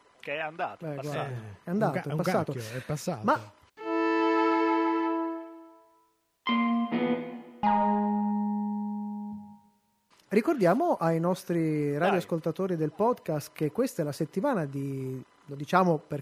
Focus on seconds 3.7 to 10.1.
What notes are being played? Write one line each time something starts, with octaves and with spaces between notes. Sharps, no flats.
E4 A4
A#3 C6
E2 A#2 F3 B3
G#3 G#5 A#5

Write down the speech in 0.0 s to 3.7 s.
Che è andato, Beh, è passato. guarda. Eh, È andato, un ca- è un passato. cacchio, è passato. Ma